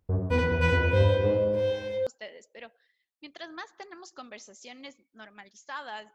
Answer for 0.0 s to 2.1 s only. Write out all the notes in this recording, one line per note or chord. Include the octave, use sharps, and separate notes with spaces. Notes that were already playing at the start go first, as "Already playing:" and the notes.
F#2
E2 B4
E2
B4
F2
G2 C5
G#2
C5